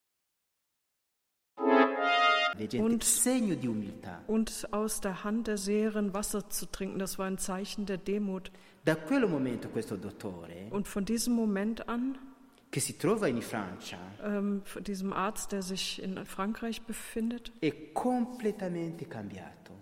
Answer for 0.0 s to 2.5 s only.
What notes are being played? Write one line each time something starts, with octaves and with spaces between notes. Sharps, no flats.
C4 C#4 E4 G#4 A4
D#5 F5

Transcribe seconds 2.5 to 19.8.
veggente, Und- segno di umiltà. und aus der Hand der Seherin Wasser zu trinken. Das war ein Zeichen der Demut. Da quel momento questo dottore Und von diesem Moment an che si trova in Francia ähm, von diesem Arzt, der sich in Frankreich befindet, è completamente cambiato.